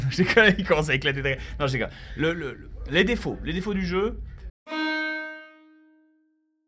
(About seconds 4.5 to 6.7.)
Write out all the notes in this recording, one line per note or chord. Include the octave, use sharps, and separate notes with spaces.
D#4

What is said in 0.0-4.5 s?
J'ai quand même- il commence à éclater. Non, j'ai le, le- le- Les défauts, les défauts du jeu,